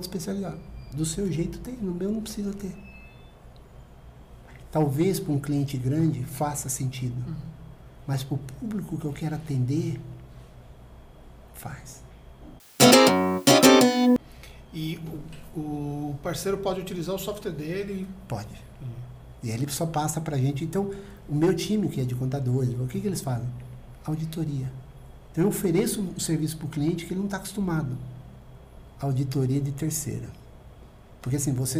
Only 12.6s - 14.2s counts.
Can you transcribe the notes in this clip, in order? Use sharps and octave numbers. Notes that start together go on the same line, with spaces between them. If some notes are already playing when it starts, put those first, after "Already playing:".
G2 A3 B3 E4 D#5 F5
C4 E4 G#4 A#4 C5 D5
F#2
C#4 D4 E4 F4 G4 D#5
C4 C#4 D#4 G4 A4
B3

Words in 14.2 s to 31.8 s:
E o, o parceiro pode utilizar o software dele? Pode. Uhum. E ele só passa para a gente. Então, o meu time, que é de contadores, o que, que eles fazem? Auditoria. Então, eu ofereço um serviço para o cliente que ele não está acostumado. Auditoria de terceira. Porque assim, você